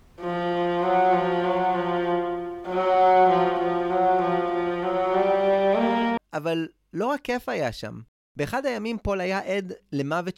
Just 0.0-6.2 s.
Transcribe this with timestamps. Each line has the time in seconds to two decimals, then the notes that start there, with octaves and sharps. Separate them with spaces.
0.21 F3
0.83 F#3
1.13 F3
1.45 F#3
1.75 F3
2.67 F#3
3.29 F3
3.60 F3
3.90 F#3
4.22 F3
4.52 F3
4.83 F#3
5.14 G3
5.75 A#3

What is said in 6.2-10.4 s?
אבל לא רק כיף היה שם. באחד הימים פול היה עד למוות